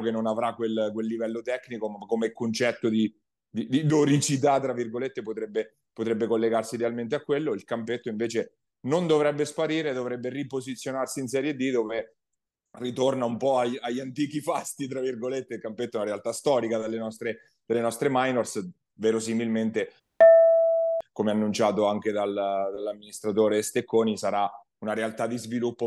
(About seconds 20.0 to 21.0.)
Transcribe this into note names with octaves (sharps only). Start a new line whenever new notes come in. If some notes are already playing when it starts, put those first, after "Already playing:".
E5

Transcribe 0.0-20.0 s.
che non avrà quel, quel livello tecnico, ma come concetto di, di, di doricità, tra virgolette, potrebbe, potrebbe collegarsi idealmente a quello. Il campetto invece non dovrebbe sparire, dovrebbe riposizionarsi in Serie D dove ritorna un po' agli, agli antichi fasti, tra virgolette, il campetto è una realtà storica delle nostre, delle nostre minors, verosimilmente,